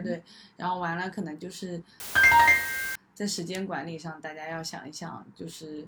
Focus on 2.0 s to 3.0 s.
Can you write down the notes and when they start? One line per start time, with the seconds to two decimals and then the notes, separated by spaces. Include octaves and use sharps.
2.15 G6
2.23 C7
2.31 A#5
2.39 A#6
2.47 C7